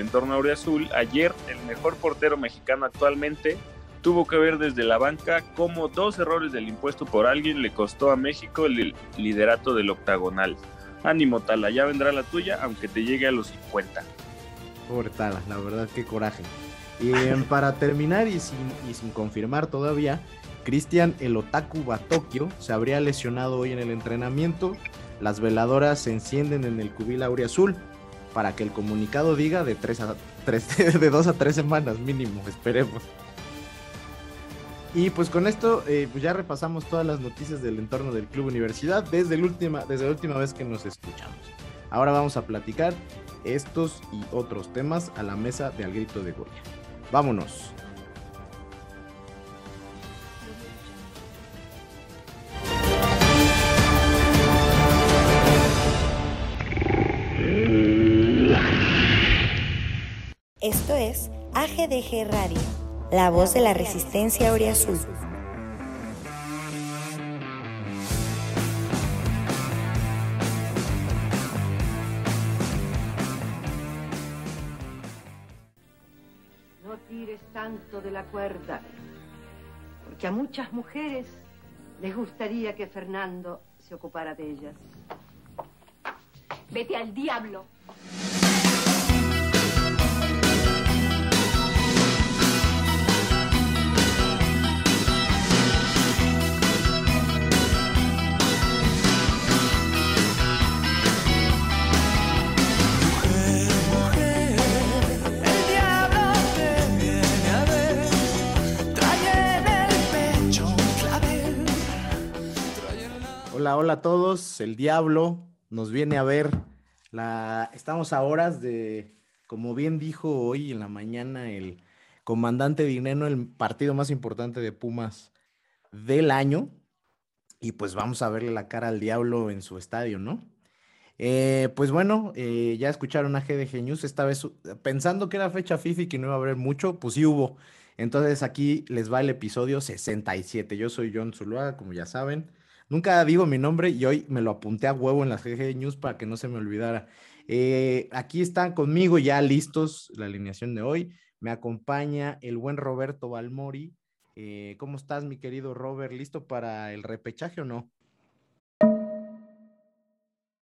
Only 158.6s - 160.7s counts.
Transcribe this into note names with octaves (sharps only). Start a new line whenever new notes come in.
A3 D#5